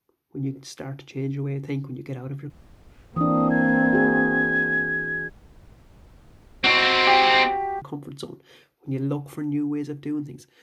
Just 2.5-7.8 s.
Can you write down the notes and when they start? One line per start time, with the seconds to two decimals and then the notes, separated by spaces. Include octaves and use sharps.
3.16 E3 A#3 C4 D4 D#6
3.50 G#6
3.93 F#4 G#4
6.64 C4 D#4 F#4
7.07 G4